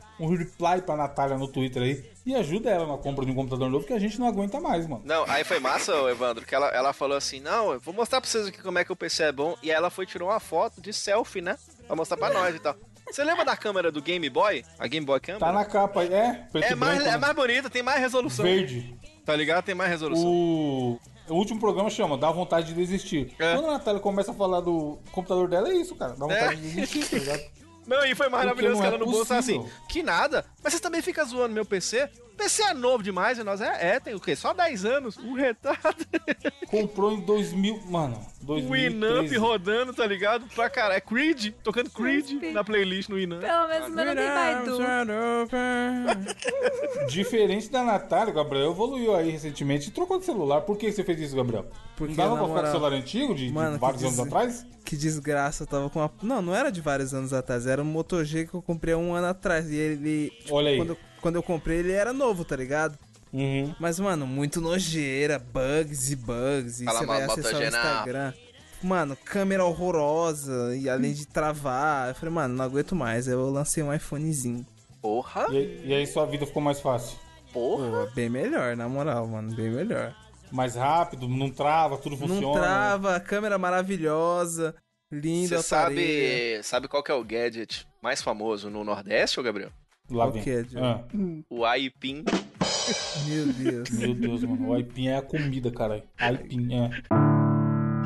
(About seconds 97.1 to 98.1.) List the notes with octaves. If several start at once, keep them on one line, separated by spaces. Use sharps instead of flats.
A2 D3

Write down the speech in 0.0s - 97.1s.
um reply pra Natália no Twitter aí e ajuda ela na compra de um computador novo, que a gente não aguenta mais, mano. Não, aí foi massa, Evandro, que ela, ela falou assim: Não, eu vou mostrar pra vocês aqui como é que o PC é bom. E aí ela foi tirou uma foto de selfie, né? Pra mostrar pra nós e tal. Você lembra da câmera do Game Boy? A Game Boy Camera? Tá na capa aí, é, é, mais, branco, é né? mais bonita, tem mais resolução. verde. Tá ligado? Tem mais resolução. O... o último programa chama Dá Vontade de Desistir. É. Quando a Natália começa a falar do computador dela, é isso, cara. Dá vontade É. de desistir, tá ligado? Não, e foi maravilhoso que é ela no bolso assim, que nada. Mas vocês também ficam zoando meu PC? PC é novo demais, e nós é, é, tem o quê? Só 10 anos, um retado. Comprou em 2000, mano, O Winamp 2013. rodando, tá ligado? Pra caralho. É Creed, tocando Creed na playlist no Winamp. Pelo menos o meu não tem Baidu. Diferente da Natália, Gabriel evoluiu aí recentemente e trocou de celular. Por que você fez isso, Gabriel? Porque, não dava pra ficar com celular antigo de, de Mano, que vários anos des- atrás? Que desgraça, eu tava com uma. Não, não era de vários anos atrás, era um Moto G que eu comprei há um ano atrás. E ele. tipo, Olha aí. Quando, eu- quando eu comprei, ele era novo, tá ligado? Uhum. Mas, mano, muito nojeira, bugs e bugs. E Fala você mal vai do acessar o Moto G, não. Instagram. Mano, câmera horrorosa. E além de travar. Eu falei, mano, não aguento mais. Aí eu lancei um iPhonezinho. Porra, E, aí- e aí sua vida ficou mais fácil. porra. Pô, bem melhor, na moral, mano, bem melhor. Mais rápido, não trava, tudo funciona. Não trava, câmera maravilhosa, linda, Você sabe, sabe qual que é o gadget mais famoso no Nordeste, ô Gabriel? Lá Qual que é? Ah, O aipim. Meu Deus. meu Deus, mano. O aipim é a comida, caralho. Aipim, é.